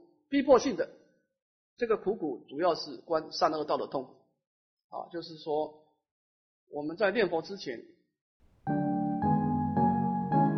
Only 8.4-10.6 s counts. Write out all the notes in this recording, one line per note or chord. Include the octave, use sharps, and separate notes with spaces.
D3 F#3 A3 D4 G5
F#2 D#3 G#3 B3 G#5
C#3 F#3 A#3 G#5
D#3 G#3 C#4 E4 G#5